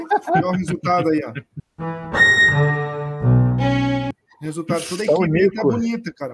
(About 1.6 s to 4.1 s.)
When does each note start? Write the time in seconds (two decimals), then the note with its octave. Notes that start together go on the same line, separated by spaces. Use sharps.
1.80 E3
2.15 A#6
2.54 D3
3.19 B1
3.61 C#4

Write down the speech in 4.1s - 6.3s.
Resultado, toda a equipe tá bonita, cara.